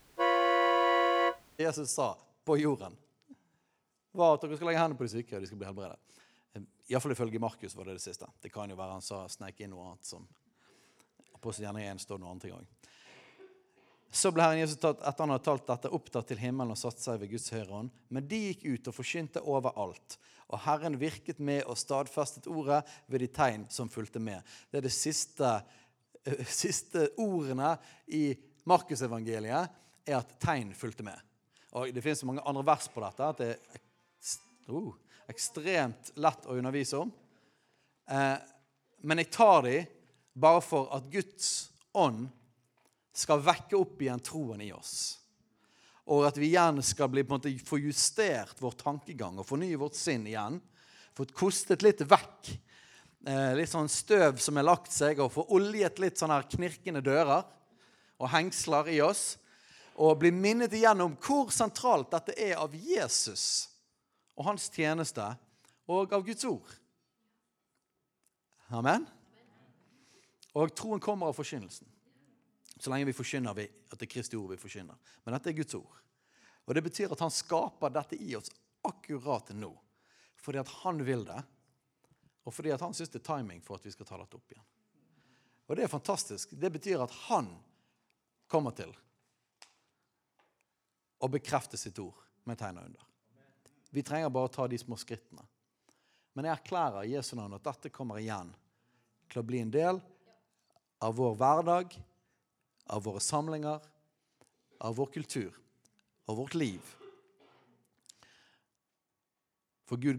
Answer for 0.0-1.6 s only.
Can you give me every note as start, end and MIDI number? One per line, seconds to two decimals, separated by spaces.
0.19 1.28 65
0.19 1.28 71
0.19 1.28 73
0.19 1.28 83